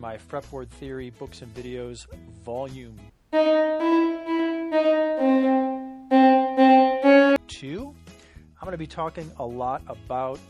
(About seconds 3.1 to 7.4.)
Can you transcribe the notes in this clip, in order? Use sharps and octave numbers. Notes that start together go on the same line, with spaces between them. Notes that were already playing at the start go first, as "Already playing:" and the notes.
D#4
E4
E4
D#4
C4
C4
C4
C#4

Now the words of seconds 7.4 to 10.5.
2. I'm going to be talking a lot about